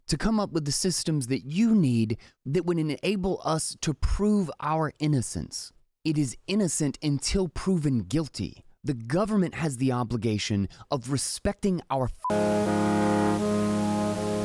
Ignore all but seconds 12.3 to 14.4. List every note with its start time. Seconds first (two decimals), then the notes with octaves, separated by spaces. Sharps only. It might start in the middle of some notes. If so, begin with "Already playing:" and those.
Already playing: G#2 F3 G#3
12.64 G#2 F3 G#3
13.39 G#2 F3 G#3
14.14 G#2 F3 G#3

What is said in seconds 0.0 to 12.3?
to come up with the systems that you need that would enable us to prove our innocence. It is innocent until proven guilty. The government has the obligation of respecting our